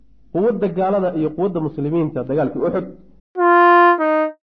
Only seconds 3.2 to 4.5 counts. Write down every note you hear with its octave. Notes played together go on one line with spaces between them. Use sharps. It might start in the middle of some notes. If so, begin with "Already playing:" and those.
F4
D#4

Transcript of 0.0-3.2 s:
quwadda gaalada iyo quwadda muslimiinta dagaalkii uxud